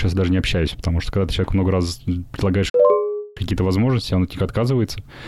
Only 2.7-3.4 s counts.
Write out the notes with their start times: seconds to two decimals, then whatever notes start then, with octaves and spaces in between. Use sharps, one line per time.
2.74 B4
2.79 D5
2.85 C6
2.90 G#4